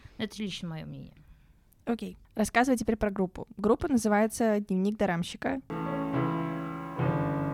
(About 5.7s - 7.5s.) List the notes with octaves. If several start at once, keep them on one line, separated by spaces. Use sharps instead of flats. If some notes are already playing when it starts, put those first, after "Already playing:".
Already playing: C#2 C#3 E3 A3
C#4
C#2 C#3 E3 E4
G1 F#2 C#3 E3